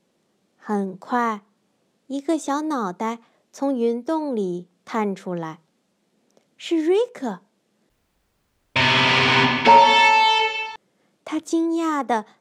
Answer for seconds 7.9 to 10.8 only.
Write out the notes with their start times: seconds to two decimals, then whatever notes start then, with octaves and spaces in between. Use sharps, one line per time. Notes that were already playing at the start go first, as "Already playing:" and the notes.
8.77 C3 B3
9.66 A4 C#5 A#5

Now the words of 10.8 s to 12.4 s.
他惊讶地